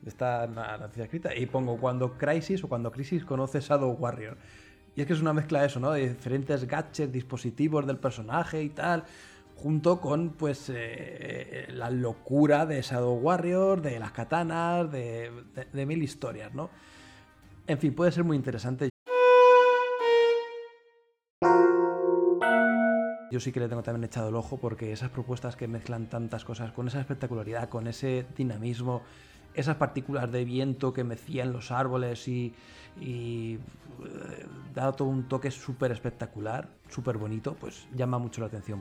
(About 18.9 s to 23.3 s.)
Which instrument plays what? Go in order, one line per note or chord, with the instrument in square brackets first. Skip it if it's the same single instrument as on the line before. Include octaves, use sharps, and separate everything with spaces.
[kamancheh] B4
A#4
[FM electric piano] F3 F4 F#4 A#4 C5
A#3 E5 F#5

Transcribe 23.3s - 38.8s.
Yo sí que le tengo también echado el ojo porque esas propuestas que mezclan tantas cosas con esa espectacularidad, con ese dinamismo, esas partículas de viento que mecían los árboles y, y eh, da todo un toque súper espectacular, súper bonito, pues llama mucho la atención,